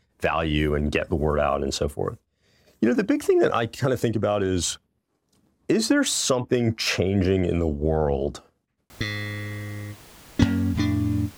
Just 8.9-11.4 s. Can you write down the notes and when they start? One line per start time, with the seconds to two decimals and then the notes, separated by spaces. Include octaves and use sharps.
9.01 G#2
10.39 F#2 A2 A#3 C#4
10.75 F2 A2 D4